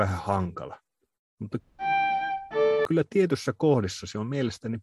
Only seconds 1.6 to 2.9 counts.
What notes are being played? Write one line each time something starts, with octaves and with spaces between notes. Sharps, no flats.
G5
A4 D5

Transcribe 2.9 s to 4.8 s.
kyllä tietyssä kohdissa se on mielestäni